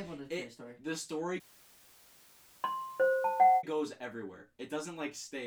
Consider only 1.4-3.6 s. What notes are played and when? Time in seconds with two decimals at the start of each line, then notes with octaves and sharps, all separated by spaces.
2.64 C6
3.00 C5
3.24 A5
3.40 F#5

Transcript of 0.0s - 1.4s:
able to create a story. the story